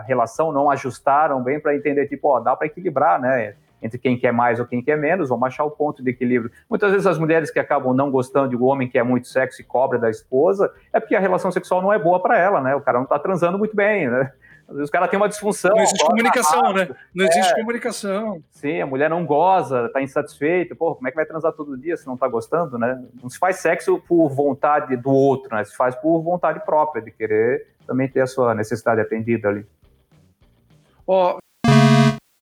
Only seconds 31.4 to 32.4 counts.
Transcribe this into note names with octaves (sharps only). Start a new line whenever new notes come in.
C#3 A3 A#3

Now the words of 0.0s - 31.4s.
relação, não ajustaram bem para entender, tipo, ó, dá para equilibrar, né? Entre quem quer mais ou quem quer menos, vamos achar o ponto de equilíbrio. Muitas vezes as mulheres que acabam não gostando de um homem que é muito sexo e cobra da esposa, é porque a relação sexual não é boa para ela, né? O cara não está transando muito bem, né? Às vezes o cara tem uma disfunção. Não existe comunicação, rápido. né? Não existe é. comunicação. Sim, a mulher não goza, tá insatisfeita. Pô, como é que vai transar todo dia se não tá gostando, né? Não se faz sexo por vontade do outro, né? Se faz por vontade própria, de querer também ter a sua necessidade atendida ali. Ó,